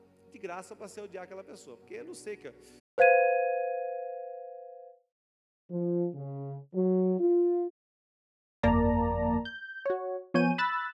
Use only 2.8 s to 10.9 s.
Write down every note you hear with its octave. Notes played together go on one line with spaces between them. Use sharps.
B4 C5 F5 G#6 D#7
F3
C#3
F#3
F4
G1 F2 A#3 D5 A5 A#5
G6
F#4 C#5
F3 B3 C#5 G#5 G6 D#7
B5 E6 F#6 A6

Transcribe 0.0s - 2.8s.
De graça eu passei a odiar aquela pessoa, porque eu não sei que.